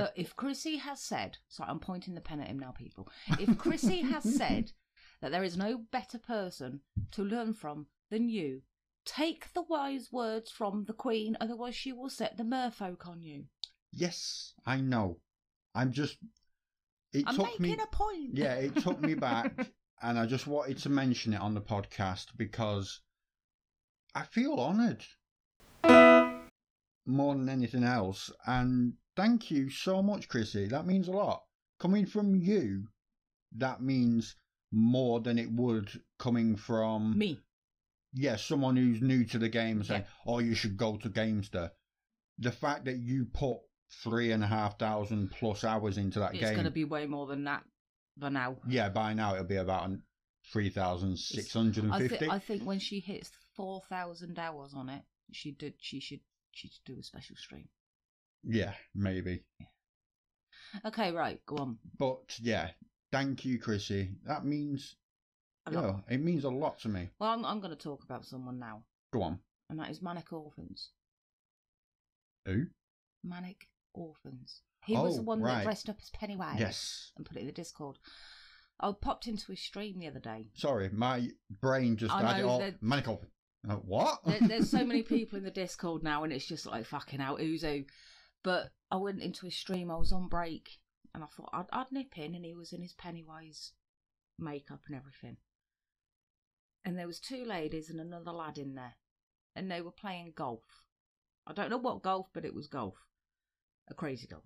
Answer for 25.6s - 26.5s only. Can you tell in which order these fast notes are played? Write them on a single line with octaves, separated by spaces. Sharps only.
E4 B3 E5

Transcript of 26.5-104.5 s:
more than anything else. And thank you so much, Chrissy. That means a lot. Coming from you, that means more than it would coming from Me. Yeah, someone who's new to the game saying, Yeah. "Oh, you should go to Gamester." The fact that you put three and a half thousand plus hours into that It's game, it's going to be way more than that by now. yeah, by now it'll be about three thousand six hundred and I, thi- fifty. I think when she hits 4,000 hours on it, she did. She should. She should do a special stream. Yeah, maybe. Okay, right, go on. But yeah, thank you, Chrissy. That means, A yeah, it means a lot to me. Well, I'm, I'm going to talk about someone now, Go on. and that is Manic Orphans. Who? Manic Orphans. He was Oh, the one right. that dressed up as Pennywise Yes. and put it in the Discord. I popped into his stream the other day. Sorry, my brain just I had it know all. that- Manic open. Uh, what? There, there's so many people in the Discord now, and it's just like fucking out who's who. But I went into his stream. I was on break, and I thought I'd, I'd nip in, and he was in his Pennywise makeup and everything. And there was two ladies and another lad in there, and they were playing golf. I don't know what golf, but it was golf, a crazy golf.